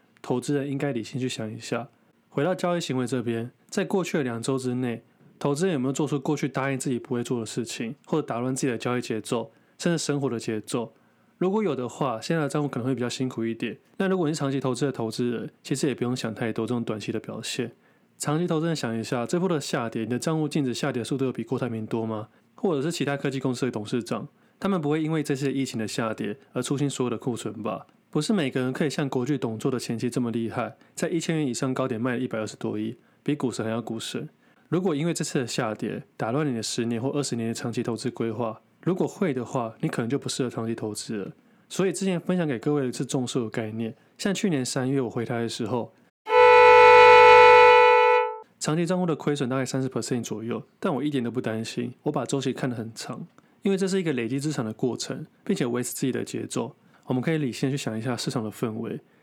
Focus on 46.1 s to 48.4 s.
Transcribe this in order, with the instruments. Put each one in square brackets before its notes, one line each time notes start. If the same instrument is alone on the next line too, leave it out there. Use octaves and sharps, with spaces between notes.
[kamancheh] A4 B4